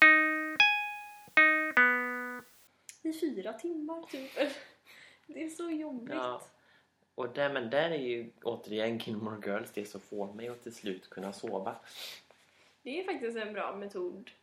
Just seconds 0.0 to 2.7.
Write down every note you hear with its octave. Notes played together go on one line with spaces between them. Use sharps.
D#4
G#5
D#4
B3